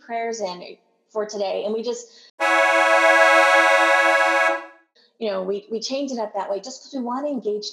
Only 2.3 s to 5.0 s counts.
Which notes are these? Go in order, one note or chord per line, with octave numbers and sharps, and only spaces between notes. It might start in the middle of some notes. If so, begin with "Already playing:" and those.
E4 C#5 E5 F#5 G#5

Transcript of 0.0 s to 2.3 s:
prayers in for today? And we just